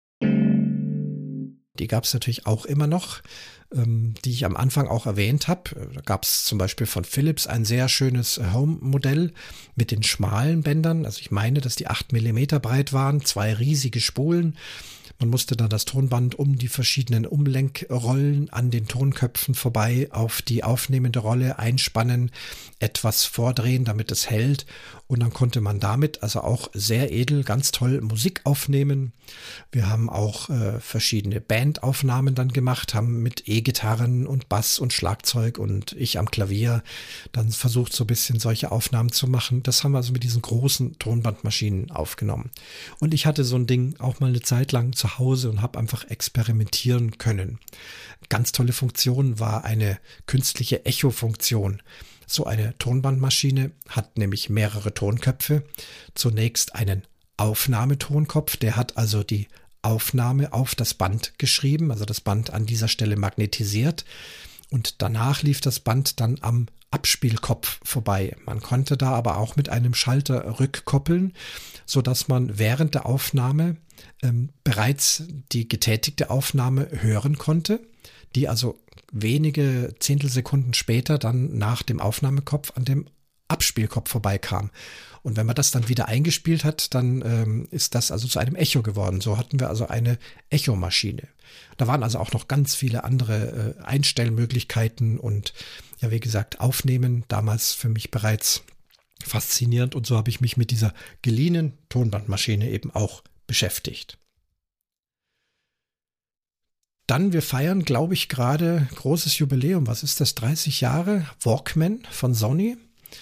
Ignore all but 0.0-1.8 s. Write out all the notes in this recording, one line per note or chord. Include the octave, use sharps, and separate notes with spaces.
D3 G3 A3 C4